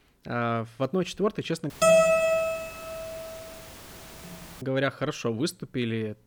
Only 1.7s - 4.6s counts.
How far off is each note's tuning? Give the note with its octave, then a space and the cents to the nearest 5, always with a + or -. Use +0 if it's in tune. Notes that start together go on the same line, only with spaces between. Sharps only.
E5 -25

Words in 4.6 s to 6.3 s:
говоря, хорошо выступили.